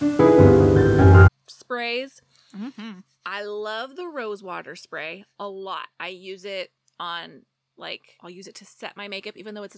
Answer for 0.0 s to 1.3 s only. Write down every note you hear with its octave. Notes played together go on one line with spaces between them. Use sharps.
D4
D#4 E4 G#4 B4 D#5
D2 G2 B3 C4
G#1 G6 A6
A1 F#2 C#4 G5 G#5
C6 D#6 F6 F#6